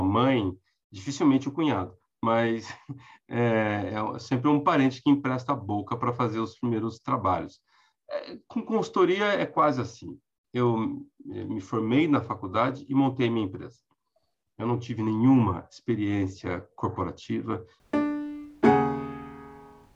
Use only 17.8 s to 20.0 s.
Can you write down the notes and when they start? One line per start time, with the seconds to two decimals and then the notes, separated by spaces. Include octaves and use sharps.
17.93 D4
18.63 D#2 C#3 G#4 F#5